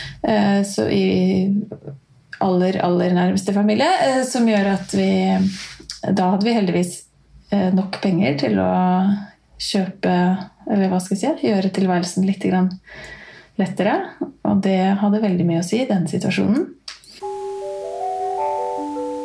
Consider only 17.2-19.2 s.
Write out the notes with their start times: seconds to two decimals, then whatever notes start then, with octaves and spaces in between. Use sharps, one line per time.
17.22 G4 G#5
17.41 G4
17.61 D5
17.81 B4 E5
17.92 F5
18.00 G4 F#5
18.09 E5
18.19 G4 F#5
18.29 G5
18.38 D5 A5
18.58 B4
18.78 D4
18.96 B4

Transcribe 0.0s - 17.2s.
Så i aller, aller nærmeste familie, eh, som gjør at vi Da hadde vi heldigvis eh, nok penger til å kjøpe Eller hva skal jeg si Gjøre tilværelsen litt lettere. Og det hadde veldig mye å si i den situasjonen.